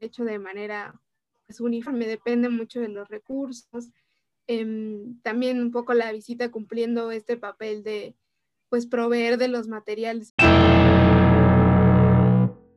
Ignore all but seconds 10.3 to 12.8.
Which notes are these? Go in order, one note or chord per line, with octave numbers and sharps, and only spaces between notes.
F1 B1 E4 G5 E7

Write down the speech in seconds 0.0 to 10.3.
derecho de manera pues, uniforme, depende mucho de los recursos. Em, también un poco la visita cumpliendo este papel de pues proveer de los materiales